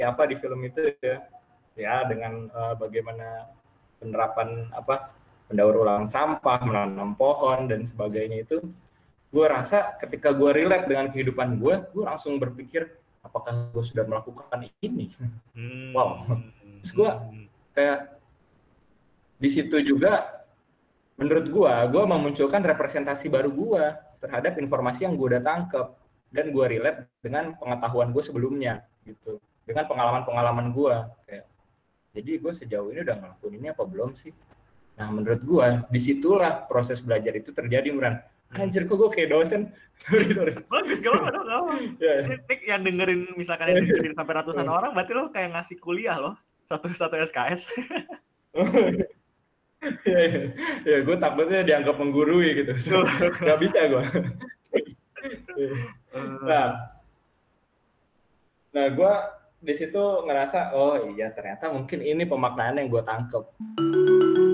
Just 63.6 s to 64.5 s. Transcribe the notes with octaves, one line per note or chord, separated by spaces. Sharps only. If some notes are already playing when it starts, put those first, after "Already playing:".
Already playing: A3
D3 E4
F#4
A3 F#4
E4
F#3 F#4